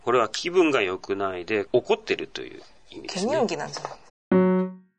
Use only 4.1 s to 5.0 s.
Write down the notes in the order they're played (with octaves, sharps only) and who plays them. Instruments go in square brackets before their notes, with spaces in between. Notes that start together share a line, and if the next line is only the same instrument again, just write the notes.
[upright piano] F#3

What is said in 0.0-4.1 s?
これは気分が良くないで怒ってるという意味ですね。 갱년기 난잖아.